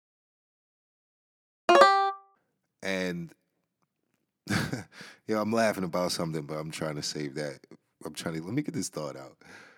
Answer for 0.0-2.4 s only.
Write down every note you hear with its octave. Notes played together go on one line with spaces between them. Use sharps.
F4
C#5
G4